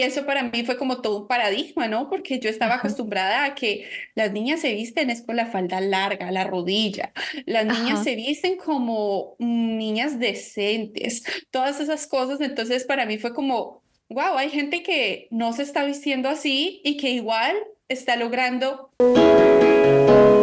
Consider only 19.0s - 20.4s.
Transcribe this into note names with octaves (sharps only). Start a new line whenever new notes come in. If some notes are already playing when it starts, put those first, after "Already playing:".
Already playing: B3
C#4 E4 G#4
F#3
C#4 E4 G#4
C#3
G#3 B3